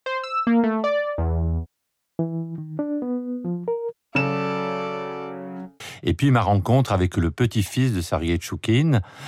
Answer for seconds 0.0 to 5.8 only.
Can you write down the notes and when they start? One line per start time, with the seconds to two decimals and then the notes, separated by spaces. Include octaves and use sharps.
0.06 C5
0.23 E6
0.47 A#3
0.64 A3
0.84 D5
1.18 E2
2.19 E3
2.58 D#3
2.79 D4
3.02 B3
3.45 F3
3.68 A#4
4.15 C#3 F#3 A4 D5 E7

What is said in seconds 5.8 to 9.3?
Et puis ma rencontre avec le petit-fils de Sergei Tchoukine,